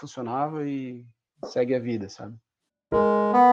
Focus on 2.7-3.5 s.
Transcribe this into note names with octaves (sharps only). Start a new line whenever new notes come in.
G#3 A#4
B3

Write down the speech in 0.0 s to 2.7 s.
funcionava e segue a vida, sabe?